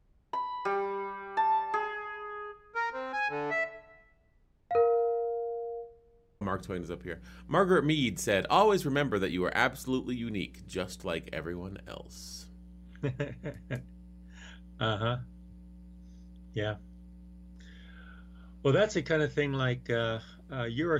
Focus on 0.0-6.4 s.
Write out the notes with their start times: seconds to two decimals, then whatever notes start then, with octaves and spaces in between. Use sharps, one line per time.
0.33 B5
0.65 G3
1.37 A5
1.74 G#4
2.75 A#4
2.93 C4
3.13 G#5
3.29 D3
3.51 E5
4.71 A#4 F5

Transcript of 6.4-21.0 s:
Mark Twain is up here. Margaret Mead said, "Always remember that you are absolutely unique, just like everyone else." uh huh. Yeah. Well, that's the kind of thing like uh, uh, you are